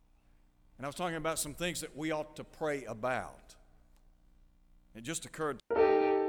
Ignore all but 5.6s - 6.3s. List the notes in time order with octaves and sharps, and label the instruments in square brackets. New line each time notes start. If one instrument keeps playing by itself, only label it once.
[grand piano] A#4
[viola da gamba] D#4 G4 [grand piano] A4